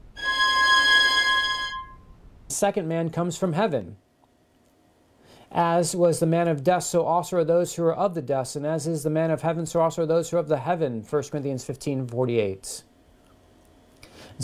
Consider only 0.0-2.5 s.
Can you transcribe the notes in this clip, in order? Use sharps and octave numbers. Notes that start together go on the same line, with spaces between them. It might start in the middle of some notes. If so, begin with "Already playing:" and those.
C6 G#6